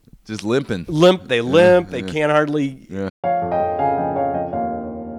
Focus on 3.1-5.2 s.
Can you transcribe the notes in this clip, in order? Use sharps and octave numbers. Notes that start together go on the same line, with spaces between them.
F3 C#5 F5
F2
D#5 G5
F2
C#3 F5 G#5
F3 D#5 G5
F2 C#5 F5
F3 D#5 G5
D#2 C#5 F5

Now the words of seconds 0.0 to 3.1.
just limping. limp. They limp. They yeah. can't hardly Yeah.